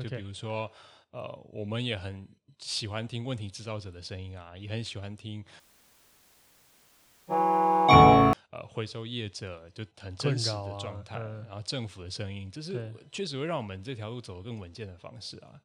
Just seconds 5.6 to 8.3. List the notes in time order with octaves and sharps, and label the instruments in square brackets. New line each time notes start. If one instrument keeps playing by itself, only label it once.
[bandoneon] E3 F#3
[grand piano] A1 A2 E4 [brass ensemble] C#3 A4 [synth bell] F#5 C#6 D7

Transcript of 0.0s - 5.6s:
就比如说，呃，我们也很喜欢听问题制造者的声音啊，也很喜欢听